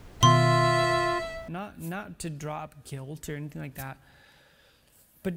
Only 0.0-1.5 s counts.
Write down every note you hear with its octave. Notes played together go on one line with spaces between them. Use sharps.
B2 D#3 B3 F4 E5 C6